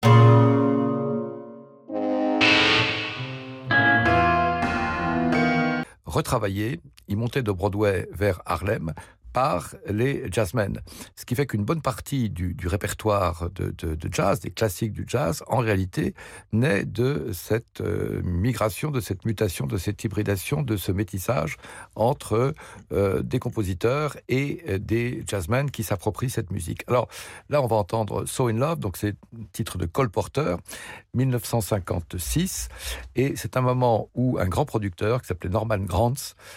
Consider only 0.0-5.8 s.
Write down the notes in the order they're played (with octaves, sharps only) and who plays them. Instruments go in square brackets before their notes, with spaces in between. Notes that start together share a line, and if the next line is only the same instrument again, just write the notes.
[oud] A#2 C#3
[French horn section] G#2 C4 D#4
[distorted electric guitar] A2 F#4
[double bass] C3
[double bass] A2 [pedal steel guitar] A#3 C#4 E4
[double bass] E2 [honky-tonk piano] E3 [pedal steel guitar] F4
[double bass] F1 [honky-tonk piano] D#2
[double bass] E3 B3
[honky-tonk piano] D#3 C#7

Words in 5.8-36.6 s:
retravaillés, ils montaient de Broadway vers Harlem, par les jazzmen. Ce qui fait qu'une bonne partie du, répertoire de, jazz, des classiques du jazz, en réalité, naît de cette euh, migration, de cette mutation, de cette hybridation, de ce métissage entre euh, des compositeurs et euh, des jazzmen qui s'approprient cette musique. Alors là, on va entendre So in Love, donc c'est le titre de Cole Porter, 1956, et c'est un moment où un grand producteur qui s'appelait Norman Granz,